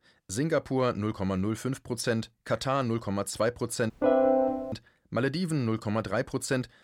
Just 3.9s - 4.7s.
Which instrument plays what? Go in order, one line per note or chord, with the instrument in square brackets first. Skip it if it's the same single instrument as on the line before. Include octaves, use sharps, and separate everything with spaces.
[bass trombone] C4 [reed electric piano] D4 B4 E5